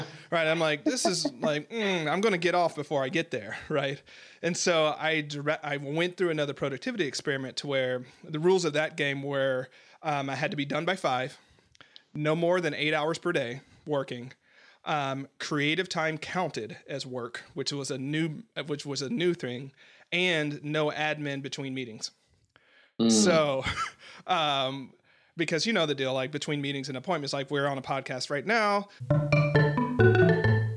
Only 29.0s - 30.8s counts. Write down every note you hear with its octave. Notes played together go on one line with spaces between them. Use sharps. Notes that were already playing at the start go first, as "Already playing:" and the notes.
Already playing: B2
D3
D3 D5
D3 A4
B3
A2 F#4
F#4
E3
A4
A2 A4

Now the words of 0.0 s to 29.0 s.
right? I'm like this is like mm, I'm going to get off before I get there, right? And so I direct, I went through another productivity experiment to where the rules of that game were um, I had to be done by five, no more than eight hours per day working um, creative time counted as work, which was a new which was a new thing, and no admin between meetings. So, um, because you know the deal, like between meetings and appointments, like we're on a podcast right now.